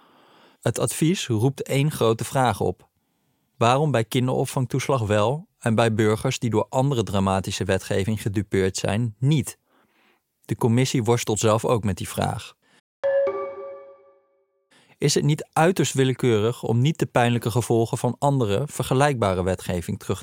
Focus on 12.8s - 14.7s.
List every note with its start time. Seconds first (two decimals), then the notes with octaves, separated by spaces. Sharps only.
13.04 C#5
13.27 G4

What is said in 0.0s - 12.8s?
Het advies roept één grote vraag op. Waarom bij kinderopvangtoeslag wel en bij burgers die door andere dramatische wetgeving gedupeerd zijn niet? De commissie worstelt zelf ook met die vraag.